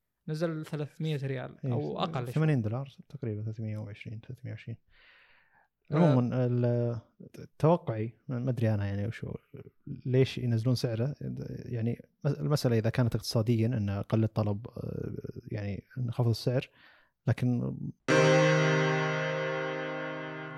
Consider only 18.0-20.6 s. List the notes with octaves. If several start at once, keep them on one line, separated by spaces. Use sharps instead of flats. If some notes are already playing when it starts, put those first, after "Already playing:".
C3 D#3 C5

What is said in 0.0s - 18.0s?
نزل 300 ريال أو أقل 80 دولار تقريبا 320 320 عموما توقعي ما أدري أنا يعني وشو ليش ينزلون سعره؟ يعني المسألة إذا كانت اقتصاديا إن قل الطلب يعني انخفض السعر لكن